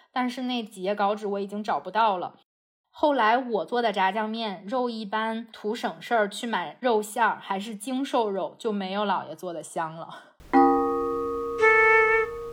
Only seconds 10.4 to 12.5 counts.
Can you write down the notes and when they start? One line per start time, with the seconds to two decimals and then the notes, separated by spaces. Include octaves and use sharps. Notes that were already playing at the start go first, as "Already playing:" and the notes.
10.53 C#4 F4 A#4 C#6 D#6
11.59 A4